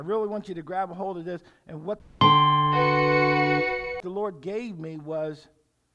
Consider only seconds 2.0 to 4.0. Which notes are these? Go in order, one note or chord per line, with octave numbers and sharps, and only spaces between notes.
D3 G5 C6
F#4 B4 C#7